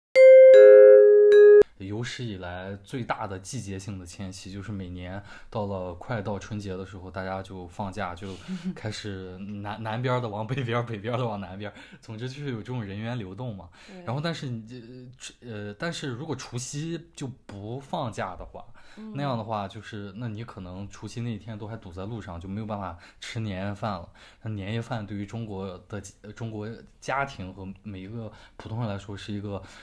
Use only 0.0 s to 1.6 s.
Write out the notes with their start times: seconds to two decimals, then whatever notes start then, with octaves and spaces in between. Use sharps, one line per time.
0.16 C5
0.54 G#4
1.32 G#4